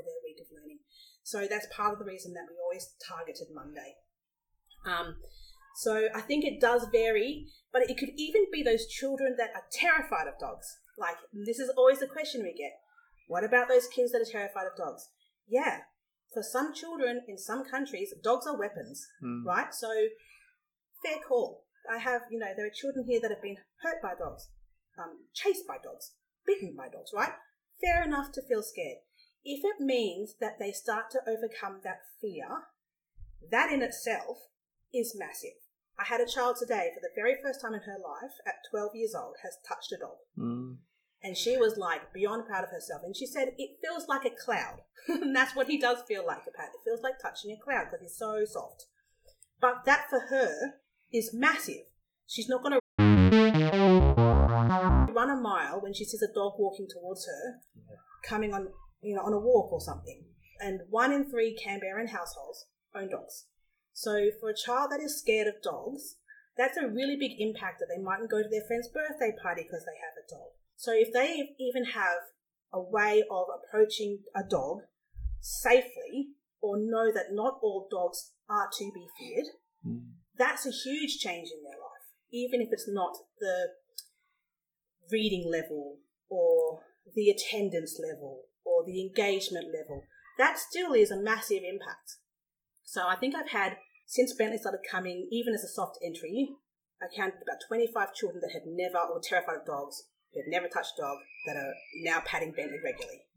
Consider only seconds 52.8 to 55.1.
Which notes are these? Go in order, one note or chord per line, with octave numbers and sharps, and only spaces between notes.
G#2
F#2
A3
D#3
G3
F#3
C#2
A#2
C#2
A#2
F#3
C2